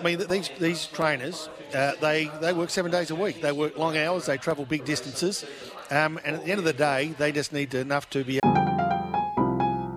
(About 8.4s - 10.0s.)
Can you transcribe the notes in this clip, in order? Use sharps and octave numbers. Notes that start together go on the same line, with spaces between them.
F2 D3 G3 G#5
G5
G5
F5
G5
G#5
C2 C3 F3 B5
G#5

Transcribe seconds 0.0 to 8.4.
I mean, these these trainers, uh, they they work seven days a week. They work long hours. They travel big distances, um, and at the end of the day, they just need to, enough to be